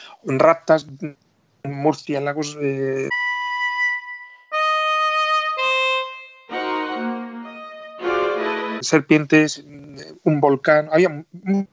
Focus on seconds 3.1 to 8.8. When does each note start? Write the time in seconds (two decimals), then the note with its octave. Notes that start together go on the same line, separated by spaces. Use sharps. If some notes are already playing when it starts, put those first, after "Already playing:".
3.11 B5
4.53 D#5
5.58 C5
6.50 D#4 F#4 A#4 C5 F#5
6.99 A#3
7.43 D#5
8.00 F4 F#4 G#4 C5 D5 F5
8.40 A3 E4 B4 D#5 A5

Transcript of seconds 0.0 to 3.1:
ratas, murciélagos, eh,